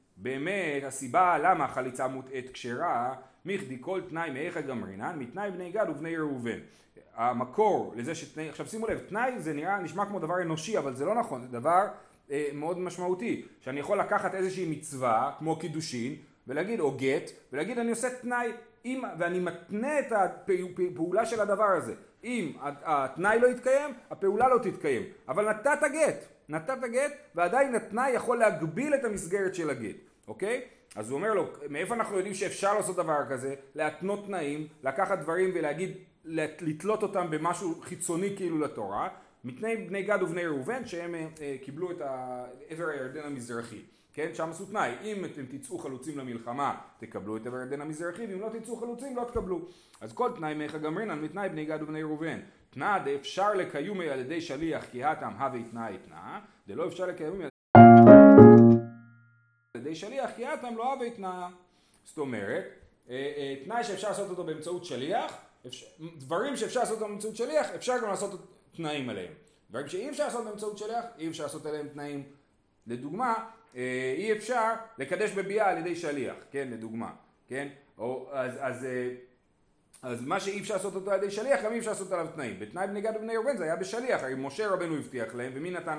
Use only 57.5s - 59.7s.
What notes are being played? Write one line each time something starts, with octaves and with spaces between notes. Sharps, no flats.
A#2 F5
G#3 C#4 D#5
A#2 G#4